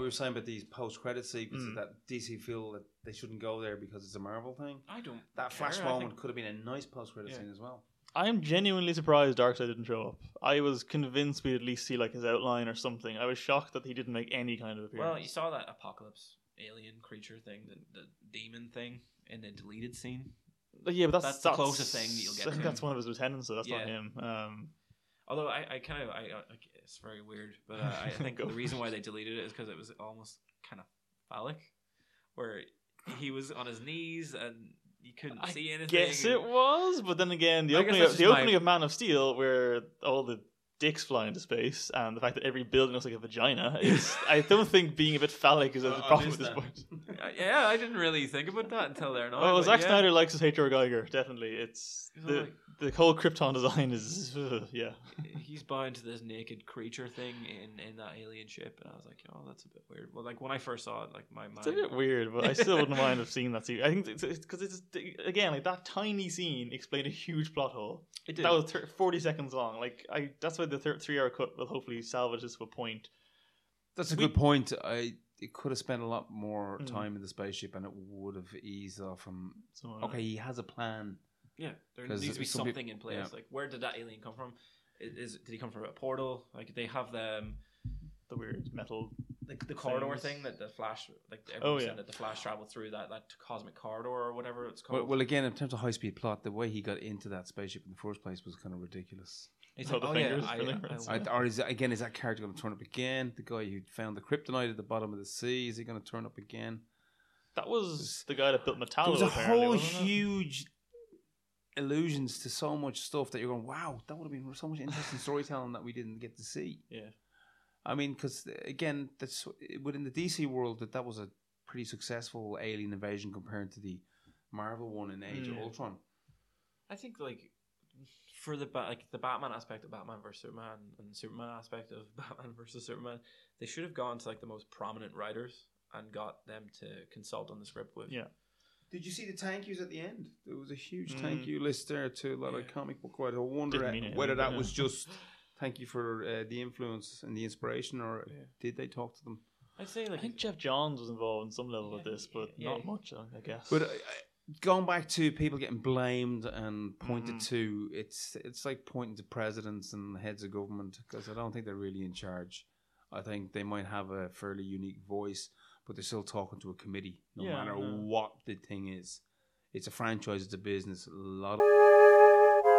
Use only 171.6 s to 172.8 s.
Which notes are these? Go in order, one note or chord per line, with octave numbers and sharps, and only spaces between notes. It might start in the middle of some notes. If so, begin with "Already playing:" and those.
Already playing: G#4 D5 G#5
G#4 C5 F5 B5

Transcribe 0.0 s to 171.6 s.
were saying about these post-credit sequences Mm. that DC feel that they shouldn't go there because it's a Marvel thing. I don't. That care, flash I moment think- could have been a nice post-credit Yeah. scene as well. I am genuinely surprised Darkseid didn't show up. I was convinced we'd at least see like his outline or something. I was shocked that he didn't make any kind of appearance. Well, you saw that apocalypse alien creature thing, the, the demon thing in the deleted scene. Yeah, but that's, That's the closest thing that you'll get I think that's one of his lieutenants, so that's not him. Um, Although I, I kind of, I, I, it's very weird, but uh, I think the reason why they deleted it is because it was almost kind of phallic, where he was on his knees and you couldn't I see anything. guess it was, but then again, the I opening, of, the just my- opening of Man of Steel, where all the dicks fly into space, and the fact that every building looks like a vagina is, I don't think being a bit phallic is a I problem at missed this that. point. Uh, yeah, I didn't really think about that until there. now, Oh, but Zack yeah. Snyder likes his H.R. Giger, definitely. It's the like- the whole Krypton design is uh, yeah. He's bound to this naked creature thing in, in that alien ship, and I was like, oh, that's a bit weird. Well, like when I first saw it, like my mind. It's a bit weird, but I still wouldn't mind have seen that scene. I think it's because it's, again like that tiny scene explained a huge plot hole. It did. That was thir- forty seconds long. Like I, that's why the thir- three-hour cut will hopefully salvage this to a point. That's a We- good point. I it could have spent a lot more Mm. time in the spaceship, and it would have eased off from. So, uh, Okay, he has a plan. Yeah, there 'Cause needs to be some peop- something in place. yeah. Like, where did that alien come from? Is, is did he come from a portal? Like, they have the um, the weird metal. the, the corridor thing that the Flash, like Oh, yeah. that the Flash traveled through that that cosmic corridor or whatever it's called. Well, well, again, in terms of high speed plot, the way he got into that spaceship in the first place was kind of ridiculous. It's Oh, like, the oh fingers yeah, I, for I. I, or is again is that character going to turn up again? The guy who found the kryptonite at the bottom of the sea is he going to turn up again? That was the guy that built Metallo. There was a whole huge allusions to so much stuff that you're going, wow, that would have been so much interesting storytelling that we didn't get to see. Yeah. I mean, because again, that's within the DC world that that was a pretty successful alien invasion compared to the Marvel one in Age of Mm. Ultron. I think like for the ba- like the Batman aspect of Batman versus Superman and Superman aspect of Batman versus Superman, they should have gone to like the most prominent writers and got them to consult on the script with. Yeah. Did you see the thank yous at the end? There was a huge thank you list there to a lot of comic book writers. I wonder Didn't whether that was just thank you for uh, the influence and the inspiration, or did they talk to them? I'd say like I think Geoff Johns was involved in some level of this, but Yeah. not much, I I guess. But uh, going back to people getting blamed and pointed Mm-hmm. to, it's it's like pointing to presidents and heads of government because I don't think they're really in charge. I think they might have a fairly unique voice, but they're still talking to a committee, no Yeah, matter no. what the thing is. It's a franchise, it's a business. A lot